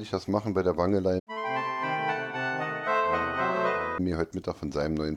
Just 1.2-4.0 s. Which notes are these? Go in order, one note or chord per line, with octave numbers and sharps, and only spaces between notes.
A3 B5
C6
C3 G5 B5
A5 C6
C3
D#3 G5 B5
A3
F#5 A5
C3
C3 F#5 A5
D#3
D#5 F#5
A3
A3 C5 E5
E2
D#5 F#5
C3
F#3 C5 E5
A3 C5
B4 D#5
E2